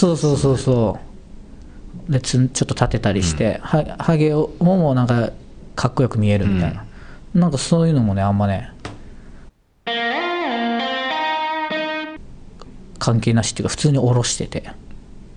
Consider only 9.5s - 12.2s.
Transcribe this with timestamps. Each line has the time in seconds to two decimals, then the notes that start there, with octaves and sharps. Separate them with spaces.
9.87 A#3
10.18 F4
10.49 A#3
10.79 C4
11.10 D#4
11.71 D#4